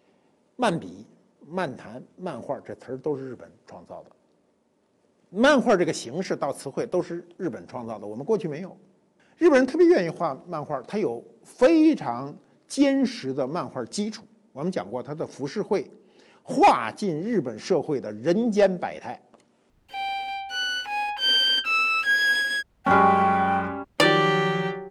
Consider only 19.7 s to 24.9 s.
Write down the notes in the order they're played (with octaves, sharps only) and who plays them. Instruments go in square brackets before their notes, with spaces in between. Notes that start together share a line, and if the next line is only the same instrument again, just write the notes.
[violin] G5
F#6
G#5
G6
E6
G#6
[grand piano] F#2 G#3 [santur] G3 C#4 [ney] G5
[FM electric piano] D#3 F3 [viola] F#3 G4 [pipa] D5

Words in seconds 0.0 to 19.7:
漫笔、漫谈、漫画这词儿都是日本创造的。漫画这个形式到词汇都是日本创造的，我们过去没有。日本人特别愿意画漫画，他有非常坚实的漫画基础。我们讲过他的浮世绘，画尽日本社会的人间百态。